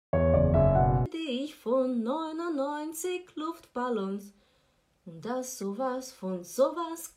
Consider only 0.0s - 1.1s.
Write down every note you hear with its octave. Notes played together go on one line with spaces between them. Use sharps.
E2 C#5
F#1 D5
F#1 E5
B2 F#5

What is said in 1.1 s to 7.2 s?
dich von 99 Luftballons. Und dass sowas von sowas